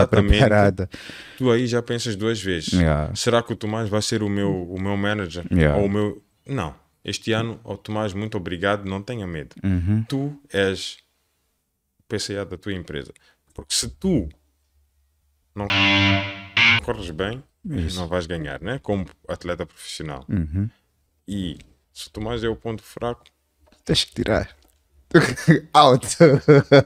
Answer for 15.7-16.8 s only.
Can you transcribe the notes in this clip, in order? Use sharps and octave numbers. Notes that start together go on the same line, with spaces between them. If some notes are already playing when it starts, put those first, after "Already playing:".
Already playing: G2
A#2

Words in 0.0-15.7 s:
Exatamente. preparada. tu aí já pensas duas vezes. Yeah. Será que o Tomás vai ser o meu, o meu manager? Yeah. Ou o meu. Não. Este ano, o Tomás, muito obrigado, não tenha medo. Uhum. Tu és o PCA da tua empresa. Porque se tu não